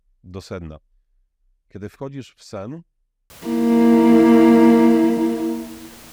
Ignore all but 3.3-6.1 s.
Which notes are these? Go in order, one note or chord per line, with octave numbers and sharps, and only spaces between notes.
A#3 E4